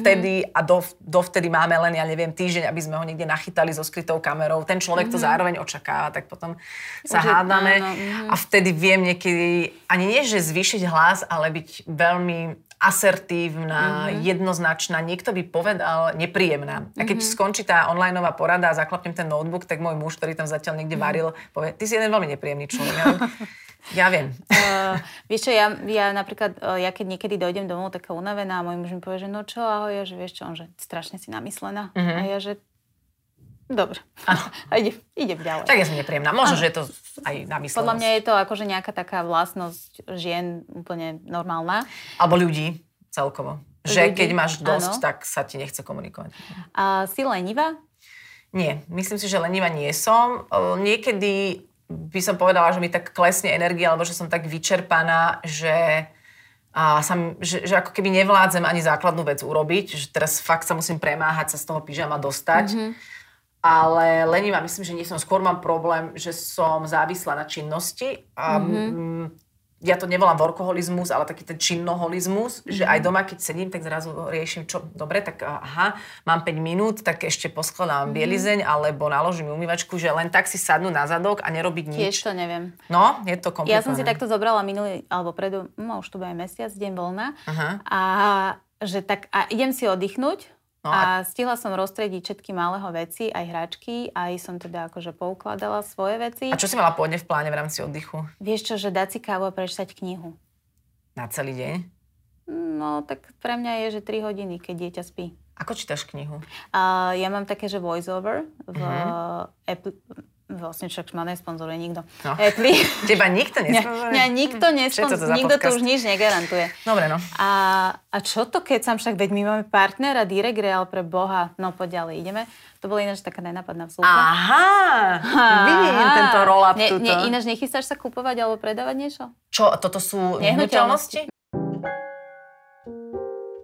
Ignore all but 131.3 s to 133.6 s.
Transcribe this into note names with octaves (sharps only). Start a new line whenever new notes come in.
C#3 E3 G3
C#5 G5 G#5 F#6 G#6 C7
A#3
G4 A#4 C5